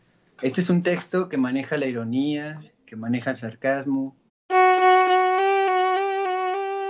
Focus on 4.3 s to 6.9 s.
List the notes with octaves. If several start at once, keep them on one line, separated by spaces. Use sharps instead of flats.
F#4
F#4
F#4
G4
F#4
G4
F#4
G4